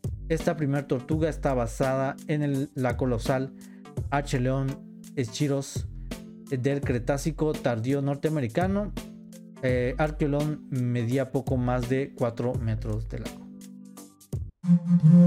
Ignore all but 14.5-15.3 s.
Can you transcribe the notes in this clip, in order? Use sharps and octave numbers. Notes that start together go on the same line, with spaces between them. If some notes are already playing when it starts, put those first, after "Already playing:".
F3
F3
D#3
F3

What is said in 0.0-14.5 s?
Esta primera tortuga está basada en la colosal H. león eschiros del Cretácico tardío norteamericano eh, medía poco más de 4 metros de largo.